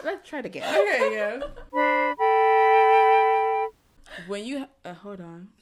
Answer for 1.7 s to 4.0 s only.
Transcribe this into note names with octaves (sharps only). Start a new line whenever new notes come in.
D4 C5 B5
A4 G5 B5